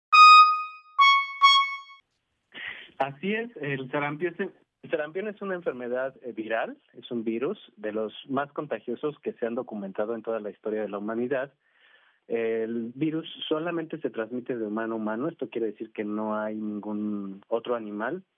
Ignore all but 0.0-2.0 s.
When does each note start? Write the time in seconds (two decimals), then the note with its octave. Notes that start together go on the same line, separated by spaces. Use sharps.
0.13 D#6
1.00 C#6
1.43 C#6